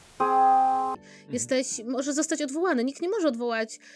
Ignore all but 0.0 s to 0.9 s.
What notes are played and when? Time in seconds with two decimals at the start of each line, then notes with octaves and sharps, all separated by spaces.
0.20 C4 G#4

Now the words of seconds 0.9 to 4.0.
Mhm. Jesteś, może zostać odwołany. Nikt nie może odwołać